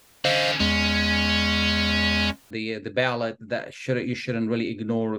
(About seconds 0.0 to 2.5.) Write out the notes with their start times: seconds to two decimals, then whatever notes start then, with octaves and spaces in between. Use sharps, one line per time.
0.25 D3 C#4 C5 D#5 F5
0.60 E2 G#3 C#4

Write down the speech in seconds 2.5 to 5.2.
the the ballot that should you shouldn't really ignore